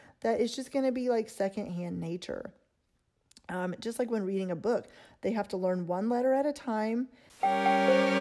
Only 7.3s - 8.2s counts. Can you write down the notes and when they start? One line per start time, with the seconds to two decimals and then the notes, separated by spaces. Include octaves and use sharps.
7.43 G3 C#4 G4 A#4 C#5 G5
7.66 G5
7.88 C5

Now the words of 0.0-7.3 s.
that it's just going to be like secondhand nature. Um, just like when reading a book, they have to learn one letter at a time